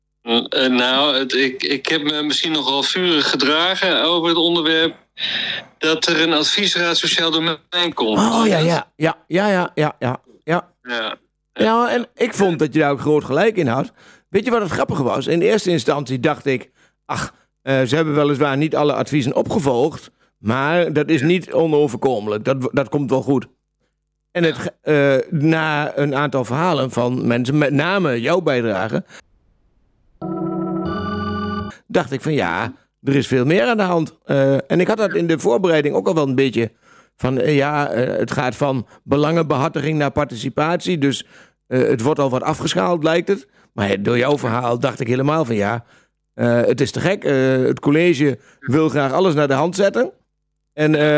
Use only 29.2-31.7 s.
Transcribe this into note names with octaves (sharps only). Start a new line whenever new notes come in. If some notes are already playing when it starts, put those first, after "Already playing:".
D#3 F#3 E4
F#2 G#3 D6 F#6